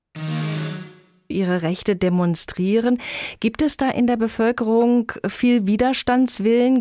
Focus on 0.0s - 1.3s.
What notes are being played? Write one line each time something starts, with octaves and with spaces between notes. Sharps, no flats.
D#3
A#3
G#3
F#3